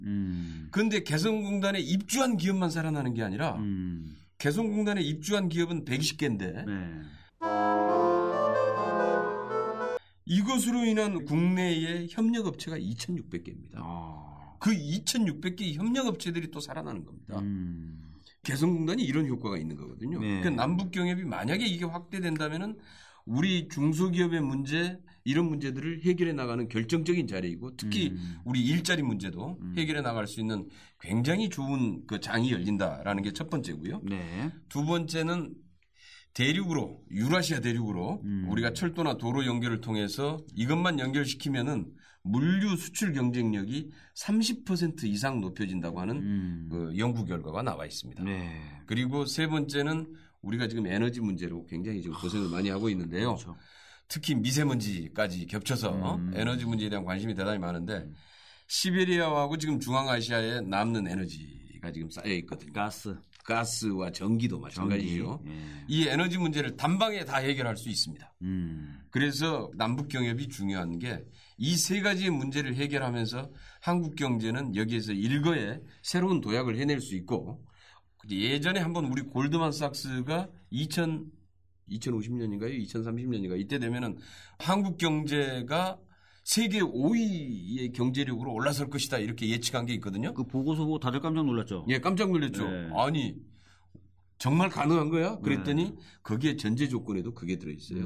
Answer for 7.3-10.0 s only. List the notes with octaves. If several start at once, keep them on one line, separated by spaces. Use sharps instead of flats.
G#2 E4
F3 A3 F4
A2 D5
C5
F3 G#3 C5
B4
B2
A4
A3
B4